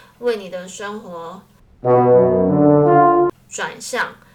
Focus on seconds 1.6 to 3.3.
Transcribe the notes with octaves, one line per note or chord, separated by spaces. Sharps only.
B2
F#2
D3
F4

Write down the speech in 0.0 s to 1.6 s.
为你的生活